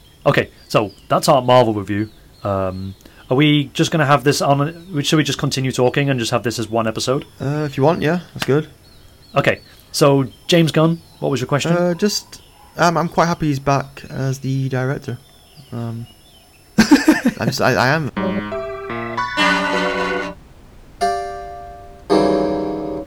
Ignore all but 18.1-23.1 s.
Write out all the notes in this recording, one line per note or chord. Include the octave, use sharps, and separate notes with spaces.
G#2 F#3 G3
G4 E5
A#2 E5
B5 C#6 F#6 A6
F2 G3 D4
F#4 B4 F5
G4 D5 F5
D#2 C#3 E3 F#3 G3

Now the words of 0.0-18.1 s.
Okay, so that's our Marvel review. Um, are we just going to have this on? Should we just continue talking and just have this as one episode? Uh, if you want, yeah, that's good. Okay. So James Gunn, what was your question? Uh, just um, I'm quite happy he's back as the director. Um, I'm just, I, I am.